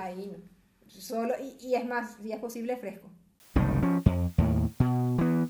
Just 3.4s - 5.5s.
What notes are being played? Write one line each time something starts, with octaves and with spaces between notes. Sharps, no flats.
F#1 C2 A2 D#3
F3 C#4
F2
D#2 A2
B2
E3 B3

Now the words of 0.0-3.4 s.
ahí no. Solo, y, y es más, si es posible, fresco.